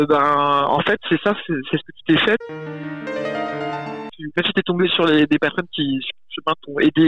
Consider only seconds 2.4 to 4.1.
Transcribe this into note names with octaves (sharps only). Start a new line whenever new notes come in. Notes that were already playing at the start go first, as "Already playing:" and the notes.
Already playing: A#4
D#3
D4
D#4
A3
C5
D3 D5
D#5
D#4 F5
D3 D#5
F5
D3 A5
A3 A5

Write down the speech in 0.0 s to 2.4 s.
ben en fait, c'est ça, c'est ce que tu t'es fait.